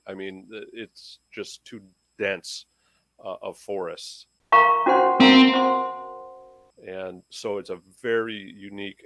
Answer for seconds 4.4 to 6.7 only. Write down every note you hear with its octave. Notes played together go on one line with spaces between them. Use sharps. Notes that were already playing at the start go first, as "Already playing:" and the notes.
A#4 F5 A#5 C#6
C#4 F#4 C5 F#5 C6
C4 A#4 F5 A#5
C5 F#5 C6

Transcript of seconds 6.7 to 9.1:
And so it's a very unique